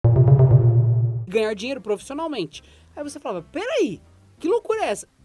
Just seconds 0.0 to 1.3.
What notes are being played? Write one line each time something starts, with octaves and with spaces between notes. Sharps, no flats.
A#2
C3
C#3
C3
A#2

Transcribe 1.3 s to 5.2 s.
ganhar dinheiro profissionalmente. Aí você falava, peraí, que loucura é essa?